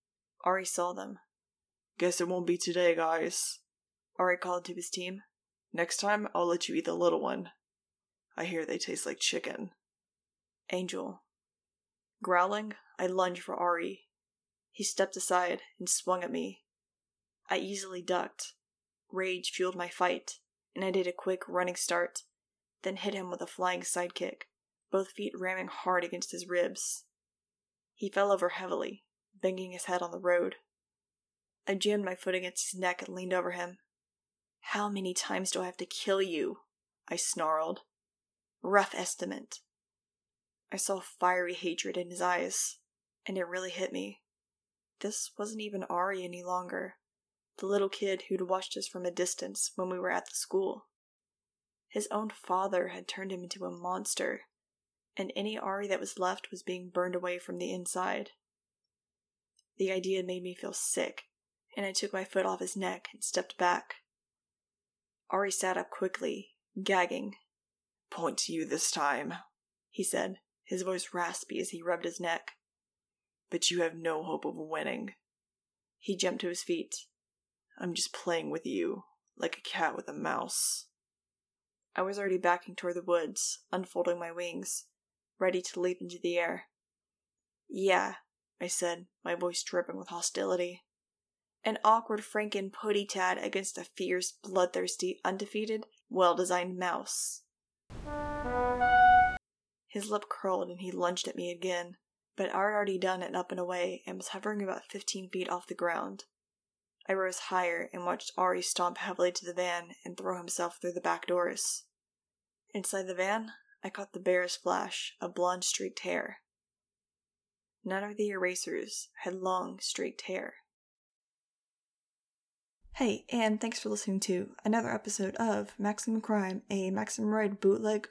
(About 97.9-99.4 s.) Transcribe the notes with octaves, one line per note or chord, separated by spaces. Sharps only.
D4
B3
F#5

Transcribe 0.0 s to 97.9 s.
Ari saw them. Guess it won't be today, guys. Ari called to his team. Next time, I'll let you eat the little one. I hear they taste like chicken. Angel. Growling, I lunged for Ari. He stepped aside and swung at me. I easily ducked. Rage fueled my fight, and I did a quick running start, then hit him with a flying sidekick, both feet ramming hard against his ribs. He fell over heavily, banging his head on the road. I jammed my foot against his neck and leaned over him. How many times do I have to kill you? I snarled. Rough estimate. I saw fiery hatred in his eyes, and it really hit me. This wasn't even Ari any longer, the little kid who'd watched us from a distance when we were at the school. His own father had turned him into a monster, and any Ari that was left was being burned away from the inside. The idea made me feel sick, and I took my foot off his neck and stepped back. Ari sat up quickly, gagging. Point to you this time, he said, his voice raspy as he rubbed his neck. But you have no hope of winning. He jumped to his feet. I'm just playing with you, like a cat with a mouse. I was already backing toward the woods, unfolding my wings, ready to leap into the air. Yeah, I said, my voice dripping with hostility. An awkward Franken putty tad against a fierce, bloodthirsty, undefeated, well designed mouse.